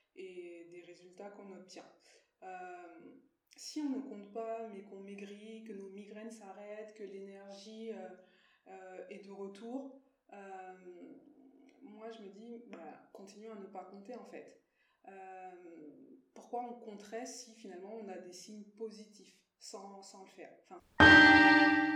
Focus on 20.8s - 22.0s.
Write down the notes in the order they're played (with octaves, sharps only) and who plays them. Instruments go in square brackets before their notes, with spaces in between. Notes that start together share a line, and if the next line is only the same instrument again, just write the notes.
[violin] D4 G4 [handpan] D#4 [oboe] A#5 [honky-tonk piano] G6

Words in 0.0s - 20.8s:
et des résultats qu'on obtient. Euh, si on ne compte pas mais qu'on maigrit, que nos migraines s'arrêtent, que l'énergie euh, euh, est de retour, moi je me dis bah, continuons à ne pas compter en fait. Euh, pourquoi on compterait si finalement on a des signes positifs sans, sans le faire, enfin